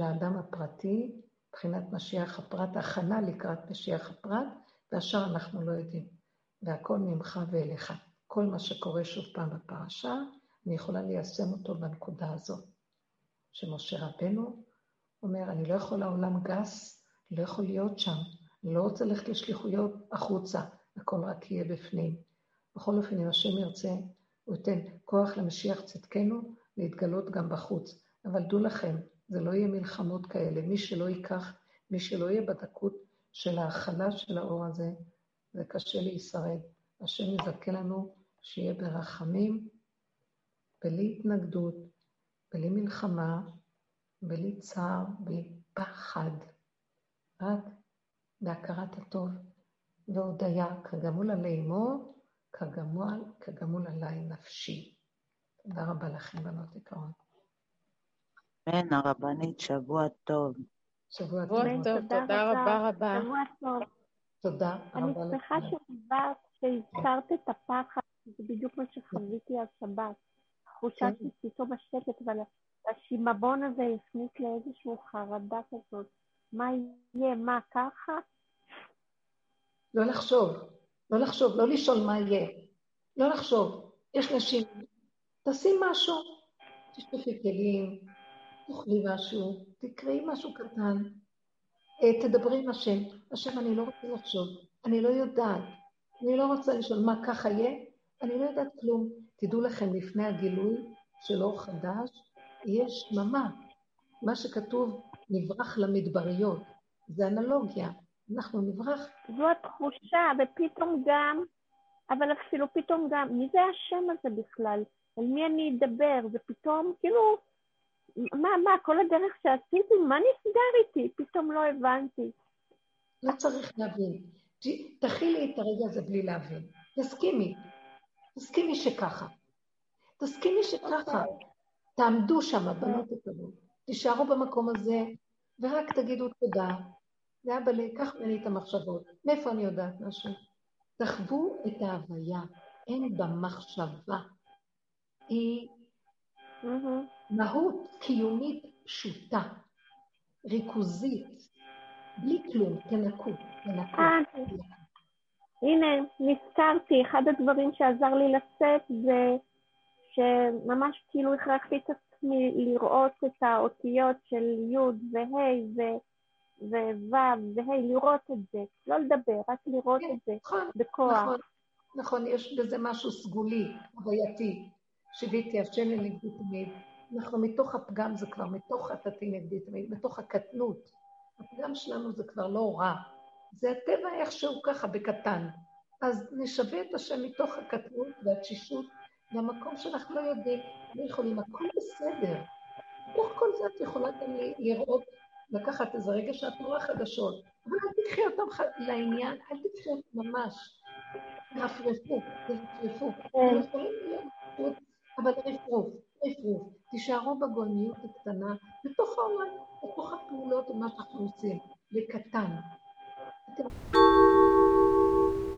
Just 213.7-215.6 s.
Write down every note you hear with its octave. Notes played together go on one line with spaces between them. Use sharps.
E4 G4 A#4 A5 C#6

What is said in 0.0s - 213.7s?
האדם הפרטי מבחינת משיח הפרט, הכנה לקראת משיח הפרט, והשאר אנחנו לא יודעים. והכל ממך ואליך. כל מה שקורה שוב פעם בפרשה, אני יכולה ליישם אותו בנקודה הזאת. שמשה רבנו אומר, אני לא יכול לעולם גס, לא יכול להיות שם, אני לא רוצה ללכת לשליחויות החוצה, הכל רק יהיה בפנים. בכל אופן, אם השם ירצה, הוא ייתן כוח למשיח צדקנו להתגלות גם בחוץ. אבל דעו לכם, זה לא יהיה מלחמות כאלה. מי שלא ייקח, מי שלא יהיה בדקות של ההכלה של האור הזה, זה קשה להישרד. השם יזכה לנו שיהיה ברחמים, בלי התנגדות, בלי מלחמה, בלי צער, בלי פחד, רק בהכרת הטוב והודיה, כגמול עלי אמו, כגמול, כגמול עלי נפשי. תודה רבה לכם, בנות יקרות. אמן, הרבנית, שבוע טוב. שבוע טוב. תודה רבה רבה. שבוע טוב. תודה אני רבה שמחה לכם. שדיברת, שהזכרת את הפחד, זה בדיוק מה שחוויתי השבת. תחושה כן. של פתאום השקט, אבל השימבון הזה הכניס לאיזושהי חרדה כזאת. מה יהיה, מה ככה? לא לחשוב, לא לחשוב, לא לשאול מה יהיה. לא לחשוב. יש נשים, תעשי משהו, תשטפי כלים, תאכלי משהו, תקראי משהו קטן, אה, תדברי עם השם. השם, אני לא רוצה לחשוב, אני לא יודעת, אני לא רוצה לשאול מה ככה יהיה, אני לא יודעת כלום. תדעו לכם, לפני הגילוי של אור חדש, יש שממה. מה שכתוב, נברח למדבריות. זה אנלוגיה. אנחנו נברח זו התחושה, ופתאום גם, אבל אפילו פתאום גם, מי זה השם הזה בכלל? על מי אני אדבר? ופתאום, כאילו, מה, מה, כל הדרך שעשיתי, מה נסגר איתי? פתאום לא הבנתי. לא צריך להבין. תכילי את הרגע הזה בלי להבין. תסכימי. תסכימי שככה. תסכימי שככה. תעמדו שם, בנות יקרות. תישארו במקום הזה, ורק תגידו תודה. לאבא, קח ממני את המחשבות. מאיפה אני יודעת משהו? תחוו את ההוויה. אין בה מחשבה. היא מהמם. מהות קיומית פשוטה, ריכוזית, בלי כלום, תנקו, תנקו. אה, הנה, נזכרתי, אחד הדברים שעזר לי לצאת זה שממש כאילו הכרחתי את עצמי לראות את האותיות של י' וה' ו- וו' וה', לראות את זה, לא לדבר, רק לראות את זה נכון, בכוח. נכון, נכון, יש בזה משהו סגולי, חווייתי. שיוויתי השם לנגדי תמיד. אנחנו מתוך הפגם, זה כבר מתוך חטאתי נגדי תמיד, מתוך הקטנות. הפגם שלנו זה כבר לא רע. זה הטבע איכשהו ככה, בקטן. אז נשווה את השם מתוך הקטנות והתשישות למקום שאנחנו לא יודעים, לא יכולים, הכל בסדר. בתוך כל זה את יכולה גם לראות, לקחת איזה רגע שאת רואה חדשות, אבל אל תקחי אותם ח- לעניין, אל תקחי אותם ממש. תרפרפו, תרפרפו. כן. יכולים להיות אבל רפרוף, רפרוף. תישארו בגולמיות הקטנה, בתוך העולם, בתוך הפעולות ומה שאנחנו עושים, בקטן. אתם